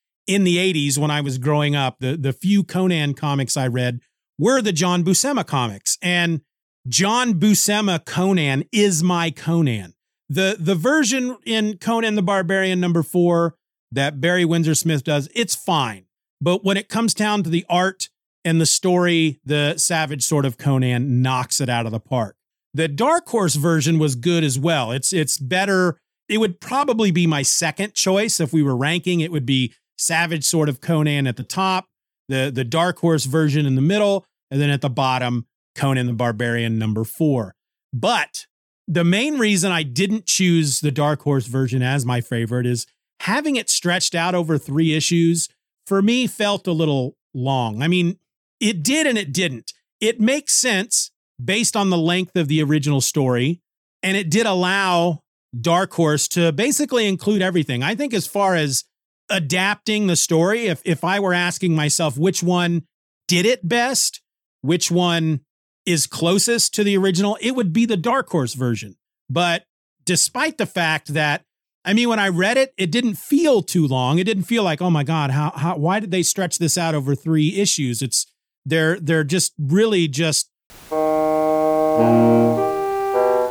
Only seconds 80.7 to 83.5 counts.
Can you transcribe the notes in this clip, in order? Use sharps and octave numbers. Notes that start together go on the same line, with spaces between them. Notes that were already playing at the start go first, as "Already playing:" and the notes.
D#3
A#2
G4
B2